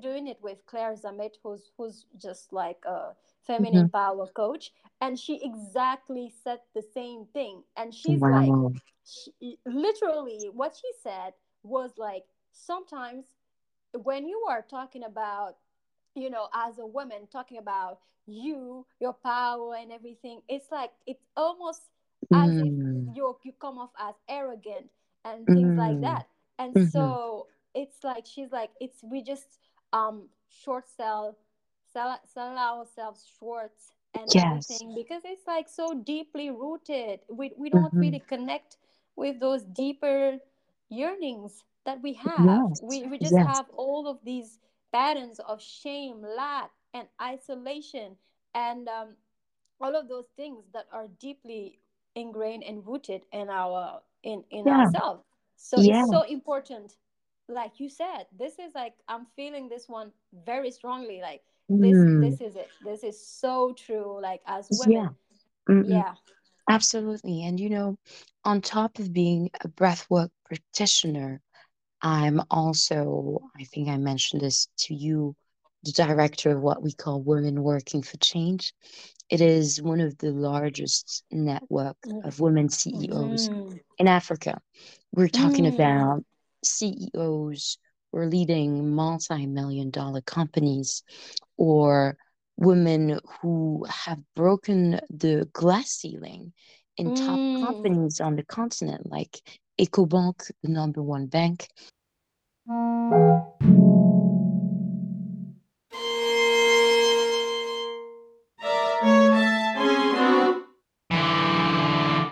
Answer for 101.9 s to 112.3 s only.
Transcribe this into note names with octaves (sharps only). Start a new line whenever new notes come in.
A#3
E3 G#4 F5 G5
C#3 F3 F#3 G#3 A3
A#3 C6
A#4 D5 E5 A#5
A3 C#5
E5 A5
C4 C#4 G#4 G#5 C6
B3 C4 D4 F#4
D3 E3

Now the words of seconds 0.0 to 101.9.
doing it with claire Zammit who's who's just like a feminine Mhm. power coach and she exactly said the same thing and she's like she, literally what she said was like sometimes when you are talking about you know as a woman talking about you your power and everything it's like it's almost as if Mm. you you come off as arrogant and things like Mm. that and Mhm. so it's like she's like it's we just um short sell sell sell ourselves short and Yes. everything because it's like so deeply rooted we, we don't really Mhm. connect with those deeper yearnings that we have Yes. we, we just Yes. have all of these patterns of shame lack and isolation and um, all of those things that are deeply ingrained and rooted in our in in Yeah. ourselves so it's so important like you said this is like i'm feeling this one very strongly like this Mm. this is it this is so true like as Yeah. women Mm-mm. yeah Absolutely. And you know, on top of being a breathwork practitioner, I'm also, I think I mentioned this to you, the director of what we call Women Working for Change. It is one of the largest network of women CEOs mm-hmm. in Africa. We're talking mm. about CEOs who are leading multi-million dollar companies or women who have broken the glass ceiling in top Mm. companies on the continent, like EcoBank, the number one bank